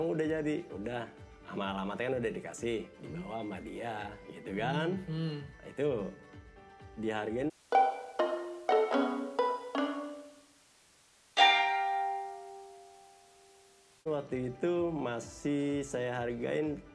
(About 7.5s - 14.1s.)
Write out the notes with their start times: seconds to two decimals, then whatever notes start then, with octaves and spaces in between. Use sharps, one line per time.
7.72 B4 G5
8.19 F4 D#5
8.69 A4 D#5 F#5
8.91 G#3 B3 C#4
9.39 B4
9.75 C#4 D4
11.37 G4 F5 G5 A#5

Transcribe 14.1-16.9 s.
waktu itu masih saya hargain